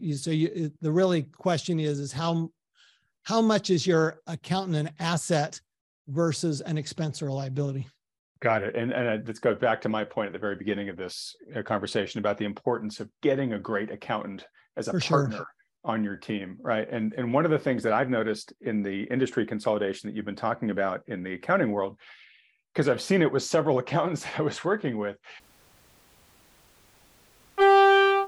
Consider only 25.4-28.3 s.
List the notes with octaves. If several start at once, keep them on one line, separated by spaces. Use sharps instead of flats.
G4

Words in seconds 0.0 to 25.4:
You, so you, the really question is, is how, how much is your accountant an asset versus an expense or a liability? Got it. And and let's go back to my point at the very beginning of this uh, conversation about the importance of getting a great accountant as a For partner. Sure. on your team, right? And and one of the things that I've noticed in the industry consolidation that you've been talking about in the accounting world, because I've seen it with several accountants that I was working with,